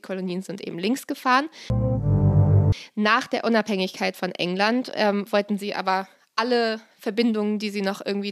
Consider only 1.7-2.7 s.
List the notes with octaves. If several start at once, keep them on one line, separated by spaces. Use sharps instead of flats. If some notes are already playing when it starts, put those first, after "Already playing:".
Already playing: C2 A#2 G3 C4
G#1 G2 D3 G3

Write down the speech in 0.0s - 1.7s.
Kolonien sind eben links gefahren.